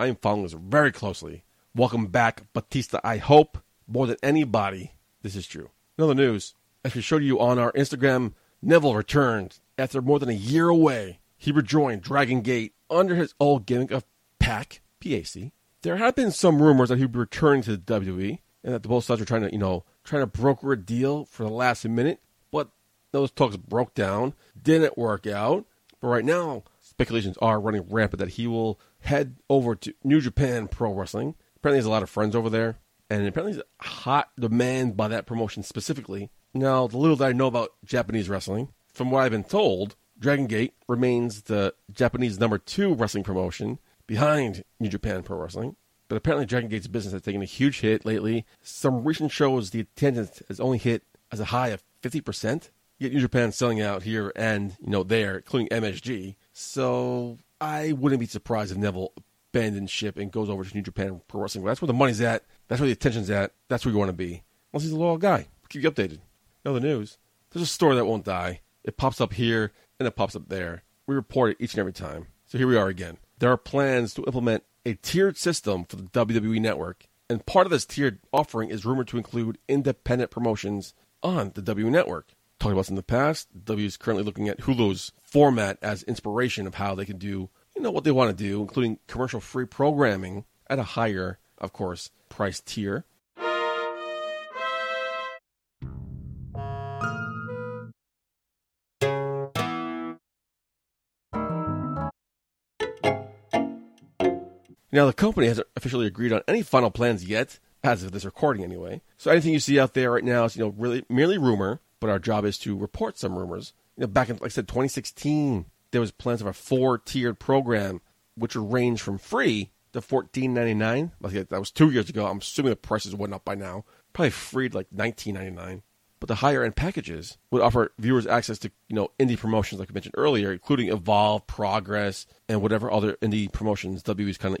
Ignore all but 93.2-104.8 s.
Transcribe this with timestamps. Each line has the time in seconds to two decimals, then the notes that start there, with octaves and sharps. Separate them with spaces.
93.39 F4 A#4 D#5
93.96 D#5
94.54 C5 E5
95.82 E1 C2
96.55 G#2 C#3
97.01 A#2 E3 A3 D#6 F6
97.48 B4
99.01 C#3 G#4
99.55 E3 B3
101.33 D1 D#3 G3 A3 E4
101.49 E3 E5
101.67 G2 D#3 B3
101.82 D3 B3 C4
101.96 D#2 D#3 A3 C#4 E4
102.80 A4 B4
103.04 G#2 C3 F5 G#5 C#6
103.53 E3 A#3 C#4
104.20 F#2 F3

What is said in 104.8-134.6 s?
Now, the company hasn't officially agreed on any final plans yet, as of this recording anyway. So anything you see out there right now is, you know, really merely rumor, but our job is to report some rumors. You know, back in, like I said, 2016, there was plans of a four-tiered program, which would range from free to $14.99. Like that was two years ago. I'm assuming the prices went up by now. Probably free to like $19.99. But the higher end packages would offer viewers access to, you know, indie promotions like I mentioned earlier, including Evolve, Progress, and whatever other indie promotions WWE is kind of